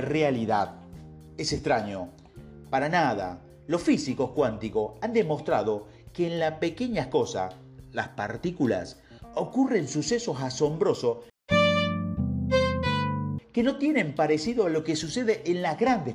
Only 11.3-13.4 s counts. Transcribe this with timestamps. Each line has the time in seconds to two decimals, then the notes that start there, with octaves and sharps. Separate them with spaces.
11.51 G2 F3 A3 D4 D5
12.17 E2 C3 G3 B3
12.51 C5
12.84 G2 D3 A3 B4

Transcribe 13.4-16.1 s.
que no tienen parecido a lo que sucede en las grandes